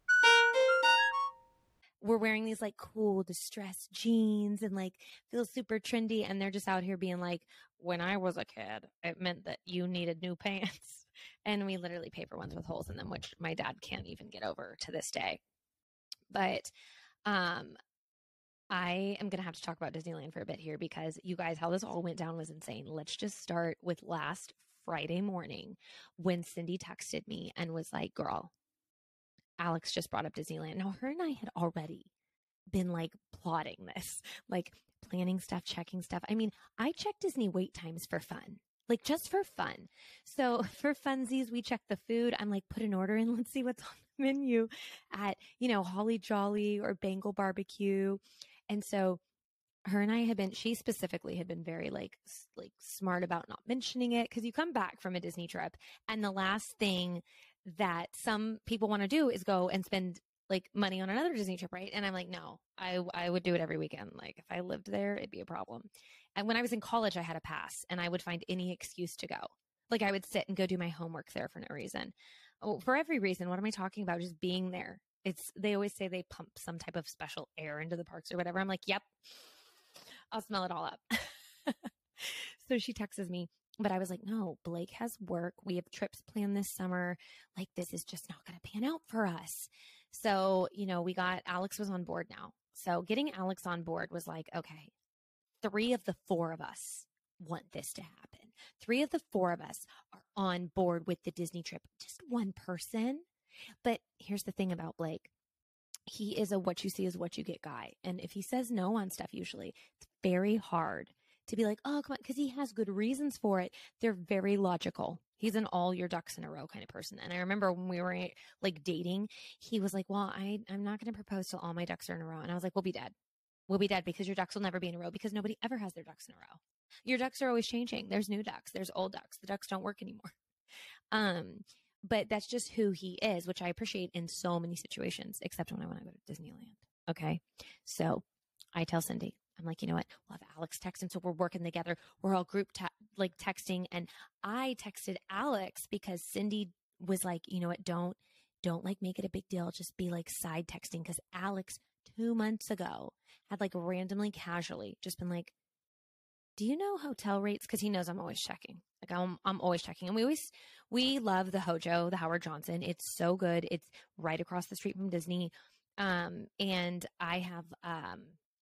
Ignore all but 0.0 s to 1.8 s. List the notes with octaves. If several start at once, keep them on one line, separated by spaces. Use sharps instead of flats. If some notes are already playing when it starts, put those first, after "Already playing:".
F#6
A#4
C5
F6
A#5 F#6
G#6
C#6